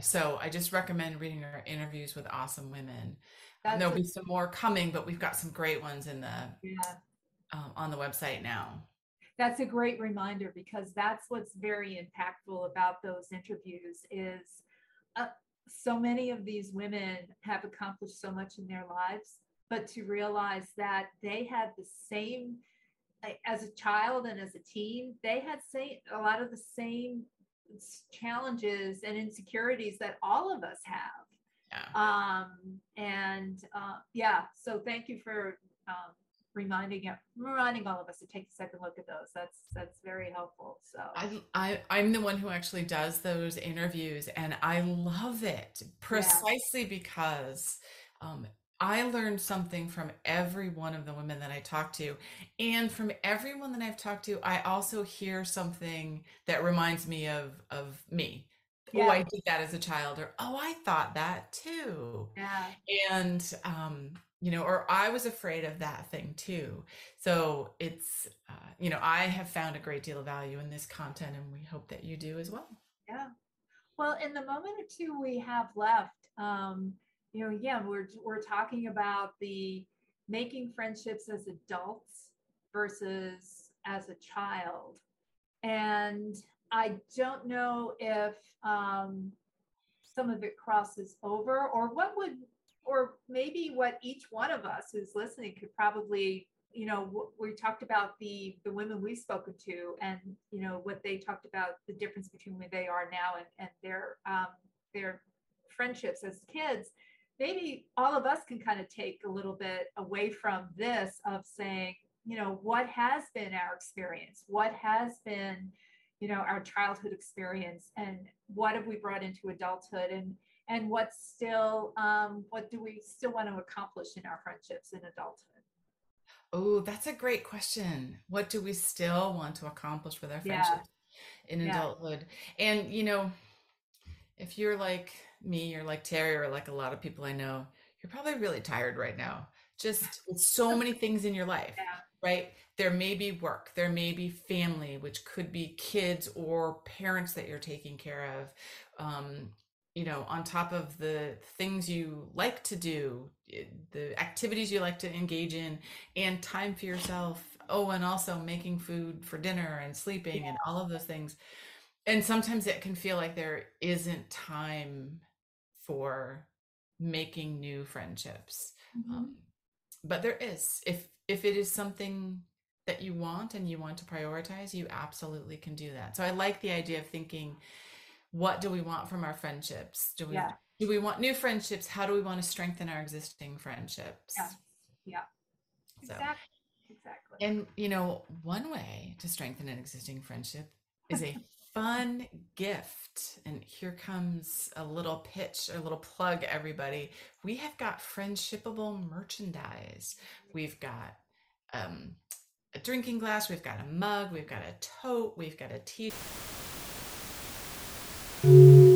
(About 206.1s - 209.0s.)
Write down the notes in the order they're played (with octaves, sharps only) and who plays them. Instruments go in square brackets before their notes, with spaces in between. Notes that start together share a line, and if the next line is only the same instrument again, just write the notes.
[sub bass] C#3 [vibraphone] F#4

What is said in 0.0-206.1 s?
So I just recommend reading our interviews with awesome women. and there'll a- be some more coming, but we've got some great ones in the yeah um, on the website now. That's a great reminder because that's what's very impactful about those interviews is uh, so many of these women have accomplished so much in their lives, but to realize that they had the same as a child and as a teen, they had same, a lot of the same challenges and insecurities that all of us have. Yeah. Um, and uh, yeah, so thank you for um, reminding it, reminding all of us to take a second look at those. That's that's very helpful. So I, I I'm the one who actually does those interviews, and I love it precisely yeah. because. Um, I learned something from every one of the women that I talk to. And from everyone that I've talked to, I also hear something that reminds me of of me. Yeah. Oh, I did that as a child, or oh, I thought that too. Yeah. And um, you know, or I was afraid of that thing too. So it's, uh, you know, I have found a great deal of value in this content and we hope that you do as well. Yeah. Well, in the moment or two we have left, um, you know, again, we're, we're talking about the making friendships as adults versus as a child. and I don't know if um, some of it crosses over, or what would, or maybe what each one of us who's listening could probably, you know, we talked about the the women we've spoken to, and you know what they talked about the difference between where they are now and and their um, their friendships as kids. Maybe all of us can kind of take a little bit away from this of saying, you know, what has been our experience, what has been you know our childhood experience and what have we brought into adulthood and and what's still um, what do we still want to accomplish in our friendships in adulthood? Oh that's a great question. What do we still want to accomplish with our friendships yeah. in adulthood? Yeah. and you know if you're like me or like terry or like a lot of people i know you're probably really tired right now. Just so many things in your life. Yeah right? There may be work, there may be family, which could be kids or parents that you're taking care of. Um, you know, on top of the things you like to do, the activities you like to engage in, and time for yourself. Oh, and also making food for dinner and sleeping yeah. and all of those things. And sometimes it can feel like there isn't time for making new friendships. Mm-hmm. Um, but there is. If if it is something that you want and you want to prioritize, you absolutely can do that. So I like the idea of thinking, what do we want from our friendships? Do we yeah. do we want new friendships? How do we want to strengthen our existing friendships? Yeah. Yeah. So, exactly. Exactly. And you know, one way to strengthen an existing friendship is a fun gift. And here comes a little pitch, a little plug, everybody. We have got friendshipable merchandise. We've got um, a drinking glass, we've got a mug, we've got a tote, we've got a t